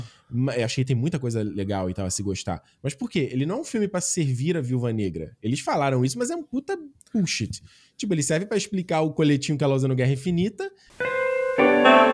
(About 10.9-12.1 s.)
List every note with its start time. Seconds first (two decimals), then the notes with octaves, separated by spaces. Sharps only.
11.00 B4 C5
11.58 B3 D4 G4 A4 C#5 D5
11.85 A3 C4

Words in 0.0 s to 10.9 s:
Não. Eu achei que tem muita coisa legal e tal a se gostar. Mas por quê? Ele não é um filme para servir a Viúva Negra. Eles falaram isso, mas é um puta bullshit. Tipo, ele serve para explicar o coletinho que ela usa no Guerra Infinita